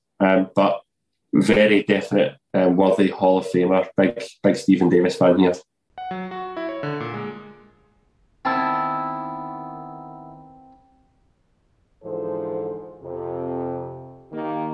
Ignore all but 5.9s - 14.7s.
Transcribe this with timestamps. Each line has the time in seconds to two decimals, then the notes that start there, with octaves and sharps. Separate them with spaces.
5.98 F#5
6.11 F#3
6.31 F#4
6.57 E4
6.69 C#5
6.83 D3
7.00 A#2
7.14 G#3
8.45 D#3 B3 C4 E4 A5
12.04 G#2 D3 E3 F3 A4 C5
13.02 F2 C3
14.32 D#3 A#3 G4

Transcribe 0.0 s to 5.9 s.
Um, but very definite um, worthy Hall of Famer. Big big Steven Davis fan here.